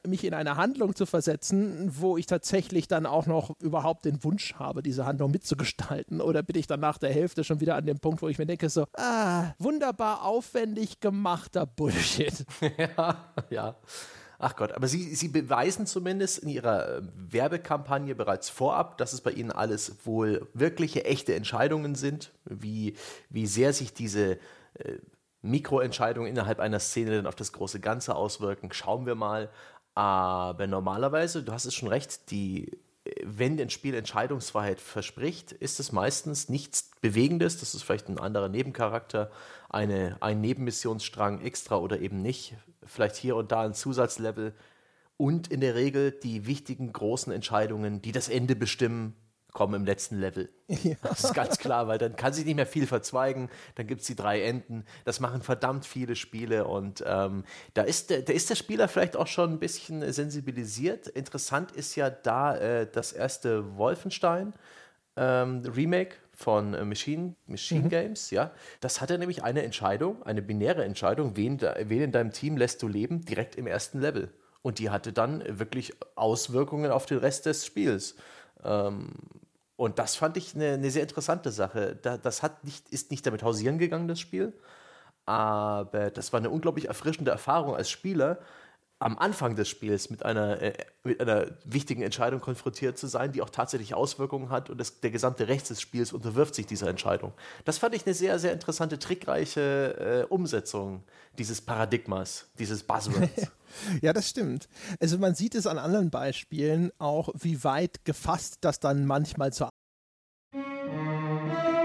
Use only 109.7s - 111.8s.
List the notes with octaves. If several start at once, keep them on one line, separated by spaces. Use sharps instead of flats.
C#4
D#3
E4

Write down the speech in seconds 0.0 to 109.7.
mich in eine Handlung zu versetzen, wo ich tatsächlich dann auch noch überhaupt den Wunsch habe, diese Handlung mitzugestalten oder oder bin ich dann nach der Hälfte schon wieder an dem Punkt, wo ich mir denke, so, ah, wunderbar aufwendig gemachter Bullshit. ja, ja. Ach Gott, aber Sie, Sie beweisen zumindest in Ihrer äh, Werbekampagne bereits vorab, dass es bei Ihnen alles wohl wirkliche, echte Entscheidungen sind, wie, wie sehr sich diese äh, Mikroentscheidungen innerhalb einer Szene dann auf das große Ganze auswirken. Schauen wir mal. Aber normalerweise, du hast es schon recht, die wenn ein Spiel Entscheidungsfreiheit verspricht, ist es meistens nichts Bewegendes. Das ist vielleicht ein anderer Nebencharakter, eine, ein Nebenmissionsstrang extra oder eben nicht. Vielleicht hier und da ein Zusatzlevel. Und in der Regel die wichtigen großen Entscheidungen, die das Ende bestimmen, kommen im letzten Level. Ja. Das ist ganz klar, weil dann kann sich nicht mehr viel verzweigen. Dann gibt es die drei Enden. Das machen verdammt viele Spiele und ähm, da, ist der, da ist der Spieler vielleicht auch schon ein bisschen sensibilisiert. Interessant ist ja da äh, das erste Wolfenstein. ähm, Remake von äh, Machine, Machine Mhm. Games, ja. Das hatte nämlich eine Entscheidung, eine binäre Entscheidung, wen, wen in deinem Team lässt du leben, direkt im ersten Level. Und die hatte dann wirklich Auswirkungen auf den Rest des Spiels. Ähm, und das fand ich eine, eine sehr interessante Sache. Da, das hat nicht, ist nicht damit hausieren gegangen, das Spiel. Aber das war eine unglaublich erfrischende Erfahrung als Spieler, am Anfang des Spiels mit einer, äh, mit einer wichtigen Entscheidung konfrontiert zu sein, die auch tatsächlich Auswirkungen hat und das, der gesamte Rest des Spiels unterwirft sich dieser Entscheidung. Das fand ich eine sehr, sehr interessante, trickreiche äh, Umsetzung dieses Paradigmas, dieses Buzzwords. Ja, das stimmt. Also man sieht es an anderen Beispielen auch, wie weit gefasst das dann manchmal zur